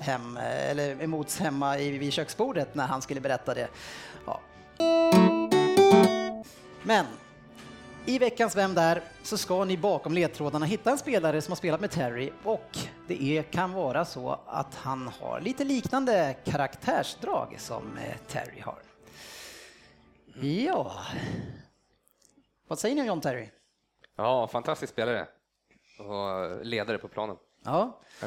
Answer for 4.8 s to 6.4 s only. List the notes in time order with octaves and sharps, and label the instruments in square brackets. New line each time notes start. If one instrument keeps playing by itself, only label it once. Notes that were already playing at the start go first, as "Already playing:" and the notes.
Already playing: [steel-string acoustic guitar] E4
F#3 A3
D3 F#4
G4
F#3 A3
F#4